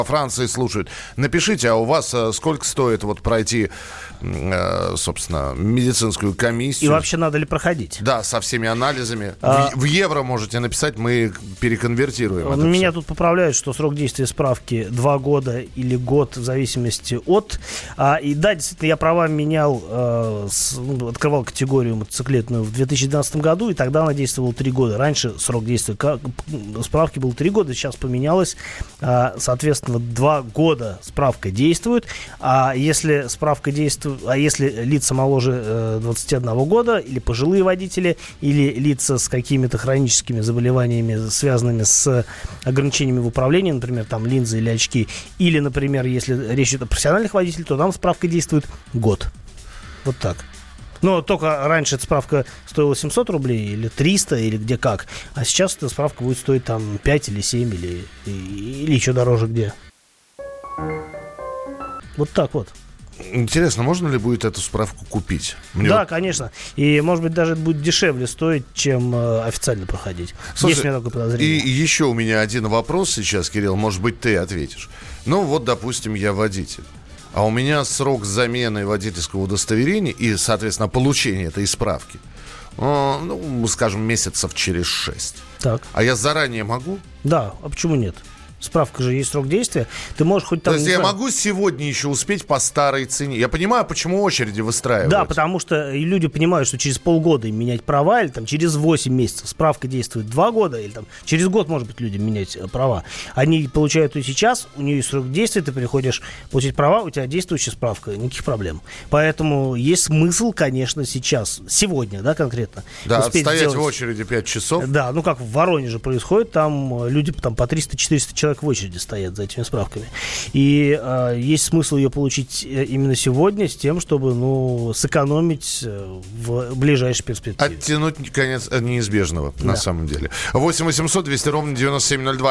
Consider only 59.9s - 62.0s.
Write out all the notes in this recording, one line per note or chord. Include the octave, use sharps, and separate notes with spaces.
C#5
C#6
D#2
C7
D5
C5
C#4
E6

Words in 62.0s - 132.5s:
Вот так вот. Интересно, можно ли будет эту справку купить? Мне да, вот... конечно. И, может быть, даже это будет дешевле стоить, чем э, официально проходить. Слушай, Есть у меня такое подозрение. И еще у меня один вопрос сейчас, Кирилл, может быть, ты ответишь. Ну, вот, допустим, я водитель. А у меня срок замены водительского удостоверения и, соответственно, получения этой справки, ну, скажем, месяцев через шесть. Так. А я заранее могу? Да, а почему нет? Справка же есть срок действия. Ты можешь хоть там... То есть я знаю... могу сегодня еще успеть по старой цене? Я понимаю, почему очереди выстраивают. Да, потому что и люди понимают, что через полгода им менять права, или там через 8 месяцев справка действует 2 года, или там через год, может быть, людям менять э, права. Они получают ее сейчас, у нее есть срок действия, ты приходишь получить права, у тебя действующая справка, никаких проблем. Поэтому есть смысл, конечно, сейчас, сегодня, да, конкретно. Да, стоять сделать... в очереди 5 часов. Да, ну как в Воронеже происходит, там э, люди там по 300-400 человек человек в очереди стоят за этими справками. И э, есть смысл ее получить э, именно сегодня с тем, чтобы ну, сэкономить э, в ближайшей перспективе. Оттянуть конец неизбежного, да. на самом деле. 8 800 200 ровно 9702.